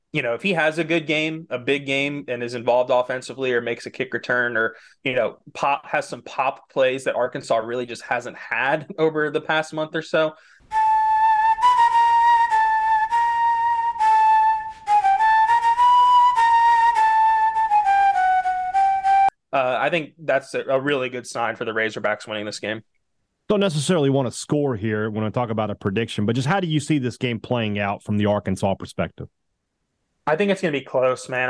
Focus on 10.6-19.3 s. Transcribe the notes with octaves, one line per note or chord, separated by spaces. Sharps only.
A5
B5
A#5
A#5
A5
A#5
A5
G#5
G5
A5
A#5
A#5
B5
A#5
A5
A5
G#5
G5
F#5
F#5
G5
G5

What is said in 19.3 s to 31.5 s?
uh, I think that's a, a really good sign for the Razorbacks winning this game. Don't necessarily want to score here when I talk about a prediction, but just how do you see this game playing out from the Arkansas perspective? I think it's going to be close, man.